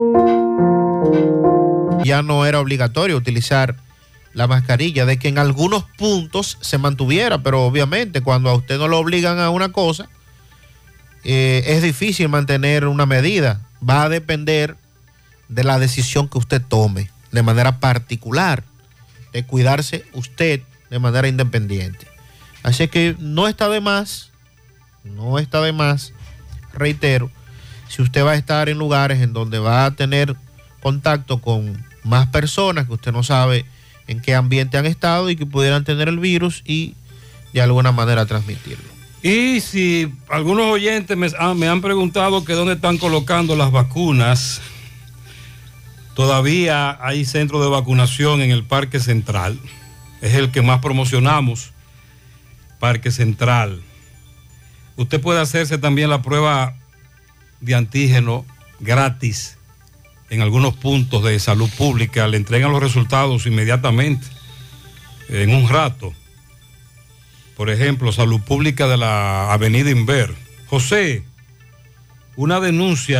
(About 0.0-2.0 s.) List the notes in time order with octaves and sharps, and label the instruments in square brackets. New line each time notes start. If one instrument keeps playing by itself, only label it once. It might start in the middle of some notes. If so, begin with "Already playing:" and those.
Already playing: [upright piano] A#3
F4
F3
D#3
F4
F3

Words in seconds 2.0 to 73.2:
ya no era obligatorio utilizar la mascarilla, de que en algunos puntos se mantuviera, pero obviamente cuando a usted no lo obligan a una cosa, eh, es difícil mantener una medida. Va a depender de la decisión que usted tome de manera particular, de cuidarse usted de manera independiente. Así que no está de más, no está de más, reitero, si usted va a estar en lugares en donde va a tener contacto con más personas que usted no sabe en qué ambiente han estado y que pudieran tener el virus y de alguna manera transmitirlo. Y si algunos oyentes me, ah, han preguntado que dónde están colocando las vacunas, todavía hay centro de vacunación en el Parque Central. Es el que más promocionamos, Parque Central. Usted puede hacerse también la prueba de antígeno gratis en algunos puntos de salud pública. Le entregan los resultados inmediatamente, en un rato. Por ejemplo, Salud Pública de la Avenida Inver. José, una denuncia